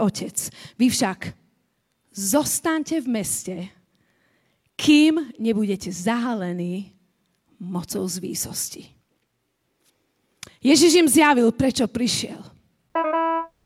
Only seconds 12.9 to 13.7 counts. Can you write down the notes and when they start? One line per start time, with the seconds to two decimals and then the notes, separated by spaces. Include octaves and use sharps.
12.95 E4
13.04 D#4
13.13 E4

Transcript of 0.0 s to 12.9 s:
otec. Vy však zostaňte v meste, kým nebudete zahalení mocou z výsosti. Ježiš im zjavil, prečo prišiel.